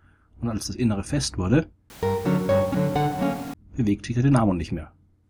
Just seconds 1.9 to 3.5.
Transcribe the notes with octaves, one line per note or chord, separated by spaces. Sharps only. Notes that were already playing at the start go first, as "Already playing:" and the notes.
G2 A#4
D3 F#3 C#4
G2 C#5
D3 F#3 C#4
D3 F#5
F#3 A#3 C#4